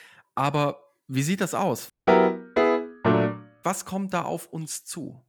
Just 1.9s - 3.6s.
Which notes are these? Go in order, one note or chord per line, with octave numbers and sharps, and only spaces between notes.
F#3 B3 E4 G4 A#4
B3 E4 G#4
A#2 F#3 A3 D4